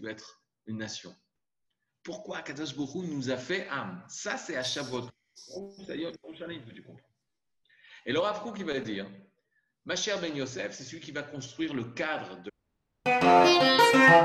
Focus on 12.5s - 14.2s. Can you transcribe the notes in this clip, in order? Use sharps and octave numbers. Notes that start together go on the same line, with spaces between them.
B3
F2
F4
C4
A#4
C4
E3